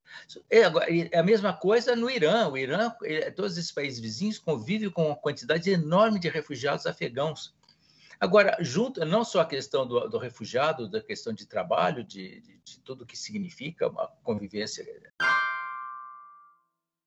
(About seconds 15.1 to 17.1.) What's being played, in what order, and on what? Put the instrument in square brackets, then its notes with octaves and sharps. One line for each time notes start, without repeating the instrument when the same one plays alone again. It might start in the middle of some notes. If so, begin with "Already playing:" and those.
[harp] C6 D6 F6 G6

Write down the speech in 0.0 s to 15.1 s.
É, é a mesma coisa no Irã. O Irã, todos esses países vizinhos convivem com uma quantidade enorme de refugiados afegãos. Agora, junto, não só a questão do, do refugiado, da questão de trabalho, de, de, de tudo que significa uma convivência